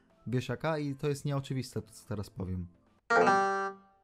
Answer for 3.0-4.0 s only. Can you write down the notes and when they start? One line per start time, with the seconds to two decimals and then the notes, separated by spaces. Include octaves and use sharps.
3.10 A#3
3.16 F2
3.21 B2
3.27 G3